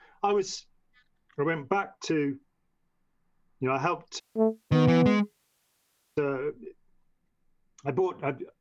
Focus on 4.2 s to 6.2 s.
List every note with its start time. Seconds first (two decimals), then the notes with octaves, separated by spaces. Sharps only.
4.37 A3
4.72 D#3 B3
4.88 E3
5.06 G#3